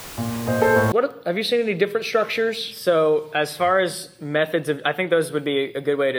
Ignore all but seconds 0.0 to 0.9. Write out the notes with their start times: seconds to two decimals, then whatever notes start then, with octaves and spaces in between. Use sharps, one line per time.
0.18 A#2
0.47 A#2 C5 D#5
0.62 A4 C5
0.76 A2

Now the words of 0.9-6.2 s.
What have you seen any different structures? So, as far as methods of I think those would be a good way to